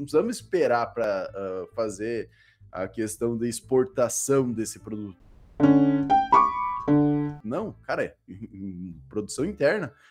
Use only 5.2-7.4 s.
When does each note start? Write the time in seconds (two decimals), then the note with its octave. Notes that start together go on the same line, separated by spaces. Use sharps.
5.60 D3 C#4
6.10 G5
6.32 B5 C#6 D6
6.88 D3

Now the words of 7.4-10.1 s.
Não, cara, é produção interna.